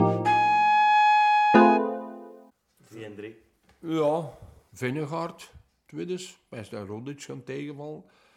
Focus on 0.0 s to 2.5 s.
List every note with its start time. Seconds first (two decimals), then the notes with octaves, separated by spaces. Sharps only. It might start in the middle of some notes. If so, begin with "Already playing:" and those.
Already playing: A2 F3 A#3 D#4 G4
0.25 G#5
1.54 A3 C4 F4 G#4 B4